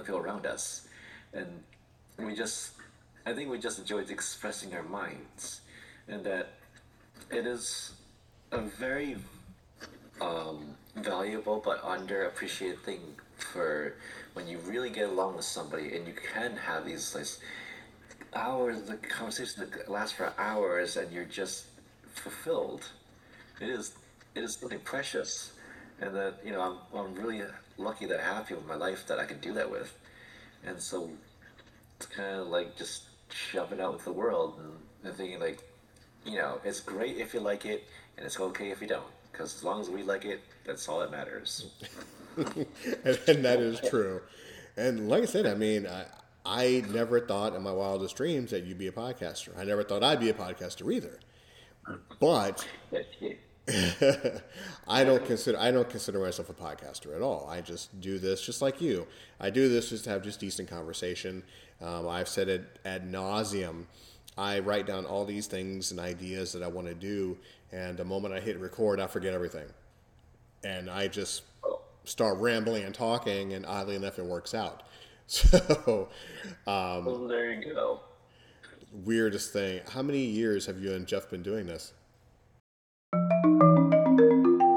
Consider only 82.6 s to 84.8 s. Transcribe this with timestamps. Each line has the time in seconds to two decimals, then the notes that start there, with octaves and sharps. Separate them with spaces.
83.13 F3
83.31 E5
83.44 D#4
83.61 E3
83.77 C#4
83.92 D#5
84.06 C4
84.18 A#4
84.31 C4
84.45 F4
84.60 G5